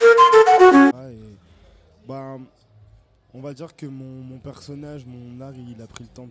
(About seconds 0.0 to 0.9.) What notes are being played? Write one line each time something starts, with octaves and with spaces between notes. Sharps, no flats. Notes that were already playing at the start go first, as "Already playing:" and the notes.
A#4
C6
A4
F#5
F#4
C#4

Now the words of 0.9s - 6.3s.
Et bah, on va dire que mon, mon personnage, mon art, il a pris le temps de